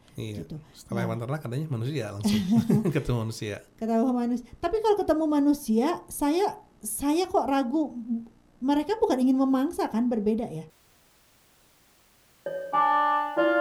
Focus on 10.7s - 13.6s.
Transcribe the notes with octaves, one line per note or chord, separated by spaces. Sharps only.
C#5
D4 G#5
E4 F4 D5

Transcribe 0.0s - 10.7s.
Iya. gitu. Setelah Nah. hewan ternak katanya manusia langsung ketemu manusia. ketemu manusia. Tapi kalau ketemu manusia, saya saya kok ragu. Mereka bukan ingin memangsa kan, berbeda ya.